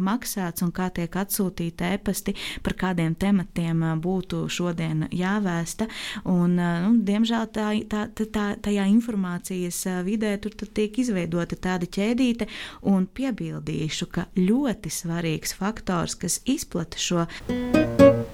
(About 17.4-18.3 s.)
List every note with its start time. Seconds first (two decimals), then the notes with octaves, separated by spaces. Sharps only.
17.49 B3
17.74 A#2 D#4 D#5
17.99 A#2 C#4 C#5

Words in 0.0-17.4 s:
maksāts un kā tiek atsūtīti ēpasti, par kādiem tematiem uh, būtu šodien jāvēsta, un, uh, nu, diemžēl tā, tā, tā, tā, tajā informācijas vidē tur tiek izveidota tāda ķēdīte, un piebildīšu, ka ļoti svarīgs faktors, kas izplata šo